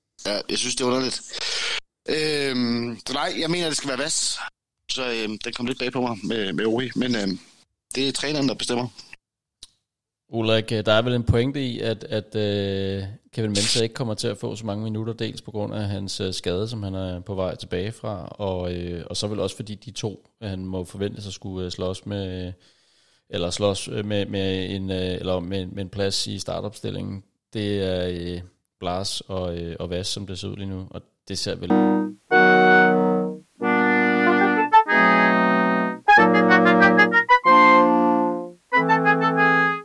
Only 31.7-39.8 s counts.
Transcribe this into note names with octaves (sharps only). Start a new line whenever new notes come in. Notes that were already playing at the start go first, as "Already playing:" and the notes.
Already playing: A#2 G3 B3 D#4
D#3 F#3 B3 F#4 F#5
A#2 G3 B3 D4
F4 F5
G4 G5
A4 A5
A4 A5
B2 F#3 A3 C4 D#4 G#4 G#5
G#5
A#2 F#3 A#3 D#4 A4 A5
G#4 G#5
F#4 F#5
F4 F5
G4 G5
G#4 G#5
A#4 A#5
B4 B5
F3 A#3 D4 C5 C6
E3 A3 C4 B4 B5
A4 A5
G#4 G#5
A4 A5
G#4 G#5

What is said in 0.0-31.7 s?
Ja, jeg synes, det er underligt. Øhm, så nej, jeg mener, det skal være Vas. Så øh, den kom lidt bag på mig med, med Ovi, men øh, det er træneren, der bestemmer. Ulrik, øh, der er vel en pointe i, at, at øh, Kevin Mensah ikke kommer til at få så mange minutter, dels på grund af hans øh, skade, som han er på vej tilbage fra, og, øh, og så vel også fordi de to, han må forvente sig skulle øh, slås med, eller slås øh, med, med, en, øh, eller med, med en plads i startopstillingen. Det er øh, Blas og, øh, og Vas, som det ser ud lige nu, og det ser vel